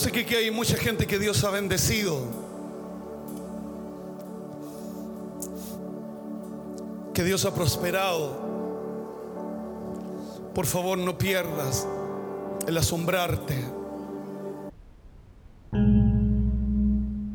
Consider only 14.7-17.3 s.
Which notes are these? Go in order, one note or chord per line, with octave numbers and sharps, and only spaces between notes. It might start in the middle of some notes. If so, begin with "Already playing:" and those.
B1 A2 G#3